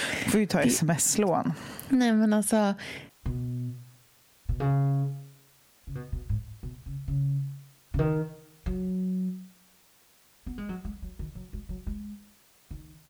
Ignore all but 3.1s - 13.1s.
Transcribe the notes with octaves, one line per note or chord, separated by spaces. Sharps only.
B2
B2
C#3
C#3
B2
B2
G#2
B2
C#3
C#3
C#3
D#3
F#3
B3
G#3
F#3
G#3
F#3
D#3
F#3
G#3
F#3
G#3
D#3